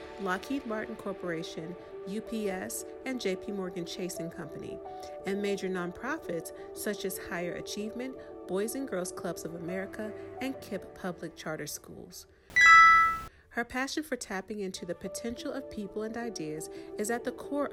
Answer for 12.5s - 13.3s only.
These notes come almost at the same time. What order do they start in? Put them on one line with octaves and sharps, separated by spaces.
B6 G#6 E6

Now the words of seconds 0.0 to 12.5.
Lockheed Martin Corporation, UPS, and JP Morgan Chase and Company, and major nonprofits such as Higher Achievement, Boys and Girls Clubs of America, and KIPP Public Charter Schools.